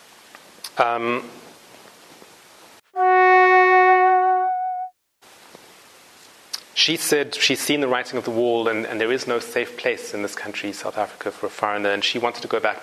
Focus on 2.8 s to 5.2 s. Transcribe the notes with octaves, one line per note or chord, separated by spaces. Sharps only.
F#4 F#5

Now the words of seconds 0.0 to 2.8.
Um,